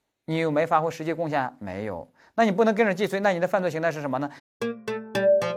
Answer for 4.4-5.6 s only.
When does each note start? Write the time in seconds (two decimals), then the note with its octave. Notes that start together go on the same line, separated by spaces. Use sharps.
4.62 A#3
4.88 A3
5.15 G3
5.42 F3